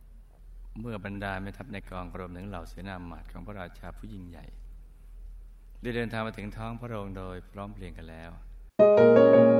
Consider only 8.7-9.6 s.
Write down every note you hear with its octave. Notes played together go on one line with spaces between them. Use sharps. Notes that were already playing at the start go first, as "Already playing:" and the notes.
G#3 D#5
A#2 A#4
C#4 C#5
A#2 C#5